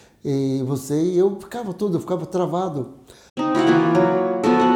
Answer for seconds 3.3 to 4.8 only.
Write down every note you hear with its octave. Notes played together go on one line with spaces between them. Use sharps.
C4 D#4
E4 F#4 F5 F#5
E3 A#3 F4 B4
F#3
F3 B3 F#4 A4
F#4 F#5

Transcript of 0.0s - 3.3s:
E você e eu ficava todo, eu ficava travado,